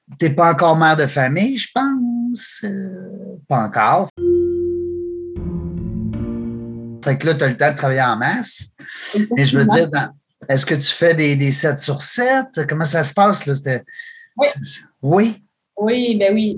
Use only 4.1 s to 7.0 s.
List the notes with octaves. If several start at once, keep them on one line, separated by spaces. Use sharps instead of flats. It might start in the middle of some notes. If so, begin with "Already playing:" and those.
F1 F4
E1 D#2 E3 F3
A2
A#2 D4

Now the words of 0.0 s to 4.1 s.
tu n'es pas encore mère de famille, je pense? Euh, pas encore.